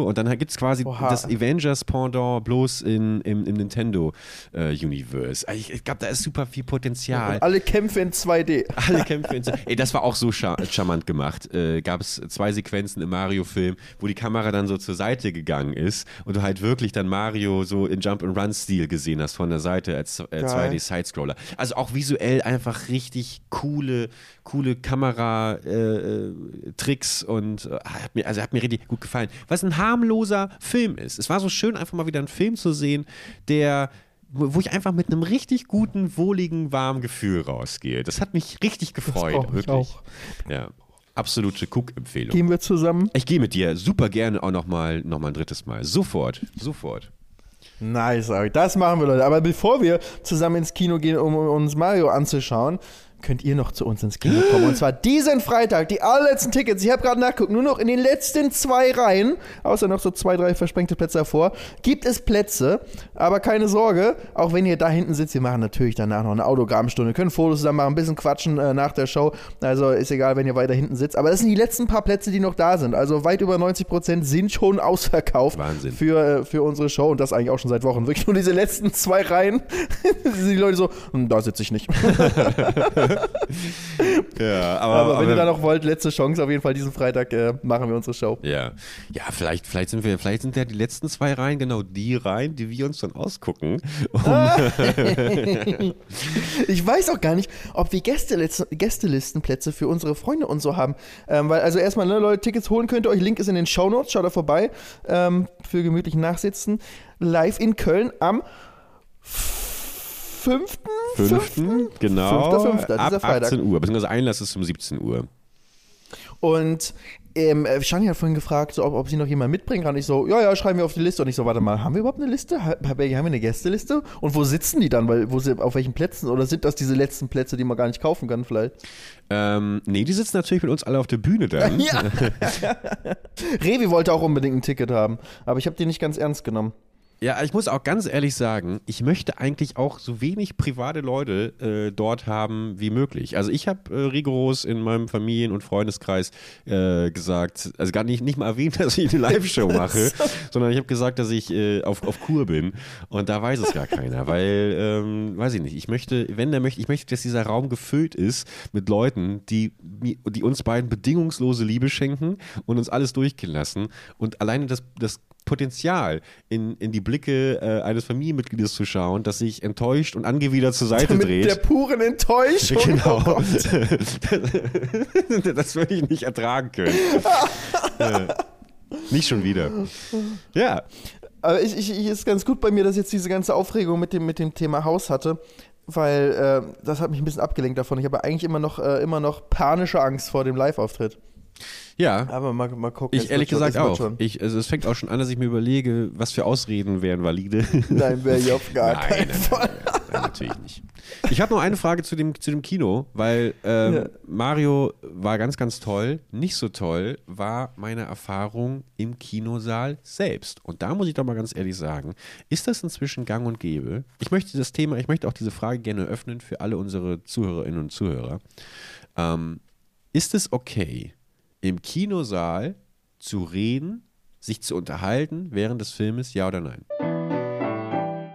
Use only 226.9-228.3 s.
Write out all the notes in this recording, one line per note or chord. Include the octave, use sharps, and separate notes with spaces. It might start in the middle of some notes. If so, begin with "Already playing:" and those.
Already playing: D5
E3 B3 D4
B2 B3 D4
A2 G3 D4 E5
E3 G3 D4 G5